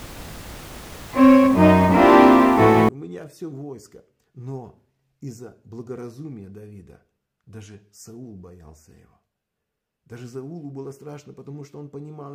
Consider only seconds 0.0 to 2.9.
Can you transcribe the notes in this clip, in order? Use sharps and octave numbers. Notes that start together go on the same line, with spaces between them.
C4 C#5
F#2 D#4
A#3 C4 D4 E4 F4 G4
A2 E3 A3 F#4 A4